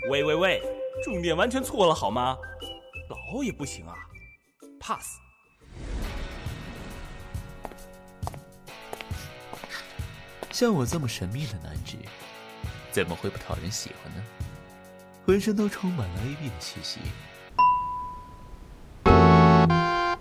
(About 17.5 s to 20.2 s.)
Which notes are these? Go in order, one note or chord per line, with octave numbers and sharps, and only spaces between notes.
B5
F2 E3 A3 C#4 F#4 G4 A#4
F4 G5